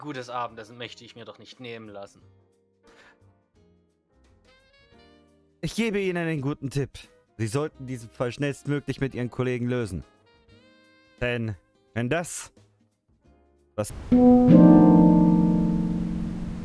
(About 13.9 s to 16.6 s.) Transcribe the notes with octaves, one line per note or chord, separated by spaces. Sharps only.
B3
D#3 F3 A3 D4 D#4 C5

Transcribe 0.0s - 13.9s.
gutes Abendessen möchte ich mir doch nicht nehmen lassen. Ich gebe Ihnen einen guten Tipp. Sie sollten diesen Fall schnellstmöglich mit Ihren Kollegen lösen. Denn wenn das, was